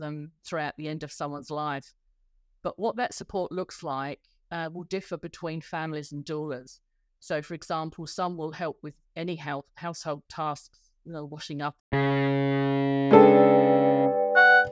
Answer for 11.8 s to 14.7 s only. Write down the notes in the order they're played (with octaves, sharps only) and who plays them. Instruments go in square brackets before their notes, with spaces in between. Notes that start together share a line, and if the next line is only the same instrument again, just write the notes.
[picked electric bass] C#3
[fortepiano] G#3 D4 A4 [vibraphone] B4 D5 G5
[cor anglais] F#5